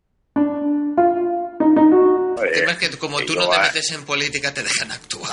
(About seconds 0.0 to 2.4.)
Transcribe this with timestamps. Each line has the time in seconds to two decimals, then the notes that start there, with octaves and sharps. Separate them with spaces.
0.36 D4
0.97 F4
1.60 D#4
1.76 D#4
1.92 F#4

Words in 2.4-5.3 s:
Eh, es que como tú no te a- metes en política, te dejan actuar.